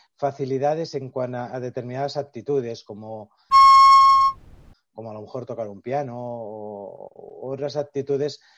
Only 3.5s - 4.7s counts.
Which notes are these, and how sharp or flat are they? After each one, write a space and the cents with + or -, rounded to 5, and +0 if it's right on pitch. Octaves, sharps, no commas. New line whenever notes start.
C#6 -40